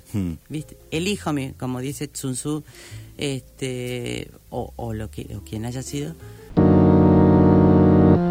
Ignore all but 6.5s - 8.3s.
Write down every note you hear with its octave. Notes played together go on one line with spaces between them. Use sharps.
F#2 D3 F#3 A#3 D#4
F3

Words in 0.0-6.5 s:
Hmm. ¿Viste? Elijo, como dice Tsun Tzu, este, o, o lo que, o quien haya sido,